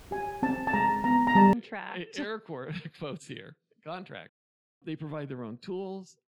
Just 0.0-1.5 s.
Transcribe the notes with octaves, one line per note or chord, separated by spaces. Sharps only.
G4 G#5
C4 A5
A5
G#3 A#5
B3 A#5
A#5
G3 A5